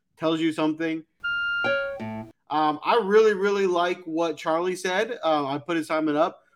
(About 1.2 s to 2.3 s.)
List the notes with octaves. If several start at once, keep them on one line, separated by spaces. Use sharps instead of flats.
F6
C#5 G5
A2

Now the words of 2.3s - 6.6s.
Um, I really, really like what Charlie said. Uh, I put his assignment up.